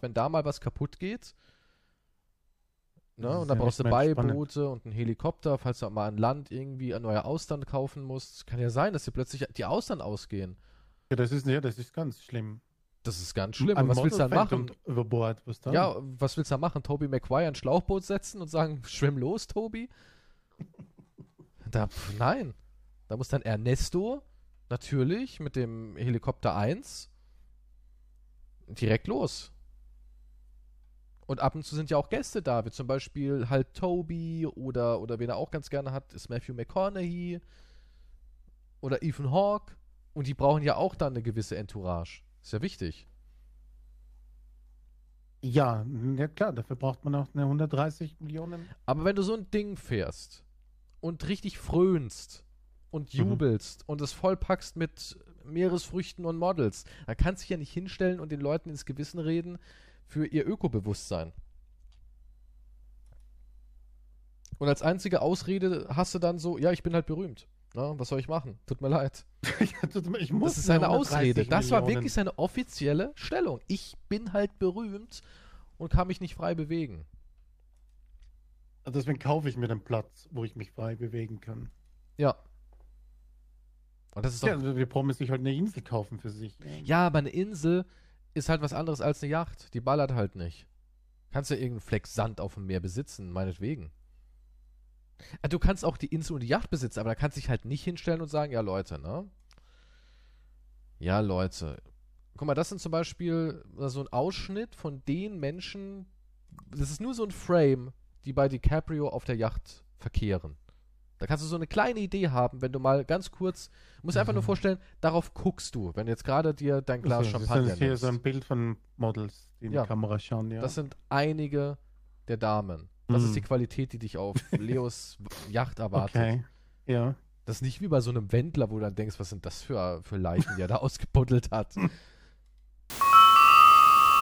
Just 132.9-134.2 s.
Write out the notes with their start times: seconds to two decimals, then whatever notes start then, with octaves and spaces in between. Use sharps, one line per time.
133.01 C#6
133.13 E6
133.25 E6
133.36 D6
133.48 D#6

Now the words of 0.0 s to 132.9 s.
Wenn da mal was kaputt geht, ne, und dann ja brauchst du mehr spannend. Und einen Helikopter, falls du mal an Land irgendwie ein neuer Austern kaufen musst. Kann ja sein, dass dir plötzlich die Austern ausgehen. Ja, das ist, ja, das ist ganz schlimm. Das ist ganz schlimm. Ein was willst du dann machen? Über Bord, was dann? Ja, was willst du da machen? Toby Maguire ein Schlauchboot setzen und sagen, schwimm los, Tobi? Da, pf, nein. Da muss dann Ernesto natürlich mit dem Helikopter 1 direkt los. Und ab und zu sind ja auch Gäste da, wie zum Beispiel halt Toby oder, oder wen er auch ganz gerne hat, ist Matthew McConaughey oder Ethan Hawke. Und die brauchen ja auch dann eine gewisse Entourage. Ist ja wichtig. Ja, ja klar, dafür braucht man auch eine 130 Millionen. Aber wenn du so ein Ding fährst und richtig frönst und Mhm. jubelst und es vollpackst mit Meeresfrüchten und Models, dann kannst du dich ja nicht hinstellen und den Leuten ins Gewissen reden für ihr Ökobewusstsein. Und als einzige Ausrede hast du dann so, ja, ich bin halt berühmt. Na, was soll ich machen? Tut mir leid. ich muss Das ist seine 130 Ausrede. Das war Millionen. wirklich seine offizielle Stellung. Ich bin halt berühmt und kann mich nicht frei bewegen. Also Deswegen kaufe ich mir den Platz, wo ich mich frei bewegen kann. Ja. Und das ist Ja, doch, also die Promis sich halt eine Insel kaufen für sich. ja, aber eine Insel ist halt was anderes als eine Yacht. Die ballert halt nicht. Kannst ja irgendeinen Fleck Sand auf dem Meer besitzen, meinetwegen. Ah, Du kannst auch die Insel und die Yacht besitzen, aber da kannst du dich halt nicht hinstellen und sagen, ja Leute, ne? Ja Leute. Guck mal, das sind zum Beispiel so ein Ausschnitt von den Menschen, das ist nur so ein Frame, die bei DiCaprio auf der Yacht verkehren. Da kannst du so eine kleine Idee haben, wenn du mal ganz kurz, musst einfach nur vorstellen, darauf guckst du, wenn jetzt gerade dir dein Glas Also, Champagner Das ist hier nimmst. so ein Bild von Models, die in Ja. die Kamera schauen, ja. Das sind einige der Damen. Das ist Mhm. die Qualität, die dich auf Leos Yacht erwartet. okay. Ja. Das ist nicht wie bei so einem Wendler, wo du dann denkst, was sind das für, für Leichen, die er da ausgebuddelt hat.